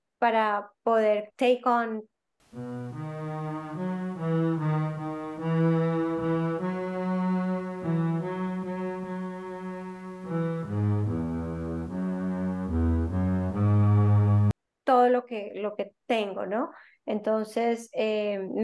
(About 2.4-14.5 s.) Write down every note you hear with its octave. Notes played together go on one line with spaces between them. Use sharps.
B2
D#3
F#3
E3
D#3
D#3
E3
E3
F#3
E3
F#3
F#3
F#3
E3
G#2
E2
F#2
E2
F#2
G#2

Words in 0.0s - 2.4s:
para poder take on